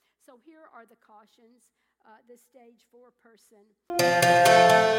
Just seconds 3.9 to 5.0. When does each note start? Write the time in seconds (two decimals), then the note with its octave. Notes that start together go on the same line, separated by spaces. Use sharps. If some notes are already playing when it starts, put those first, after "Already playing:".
Already playing: F4
3.99 F3
4.22 F3
4.45 A3 A4
4.69 A3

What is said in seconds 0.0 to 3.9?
So, here are the cautions. Uh, the stage four person